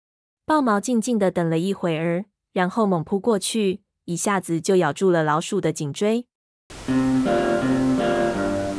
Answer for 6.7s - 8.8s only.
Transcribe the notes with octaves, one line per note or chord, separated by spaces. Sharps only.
C3
G3 A#3 F4
C3
G3 A#3 F4
G2